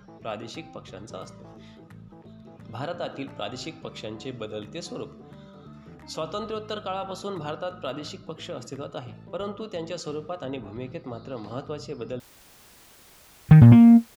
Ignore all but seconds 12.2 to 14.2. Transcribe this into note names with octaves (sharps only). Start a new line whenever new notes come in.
D#3
A#2
A#3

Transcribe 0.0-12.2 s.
प्रादेशिक पक्षांचा असतो. भारतातील प्रादेशिक पक्षांचे बदलते स्वरूप. स्वातंत्र्योत्तर काळापासून भारतात प्रादेशिक पक्ष अस्तित्वात आहे परंतु त्यांच्या स्वरूपात आणि भूमिकेत मात्र महत्त्वाचे बदल